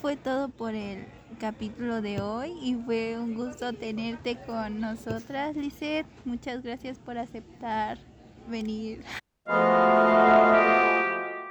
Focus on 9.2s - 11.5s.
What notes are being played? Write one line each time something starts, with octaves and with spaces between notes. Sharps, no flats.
F3 G#3 A3 B3 F#4 D#5 F5
G4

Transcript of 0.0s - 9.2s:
fue todo por el capítulo de hoy y fue un gusto tenerte con nosotras, Lisette. Muchas gracias por aceptar venir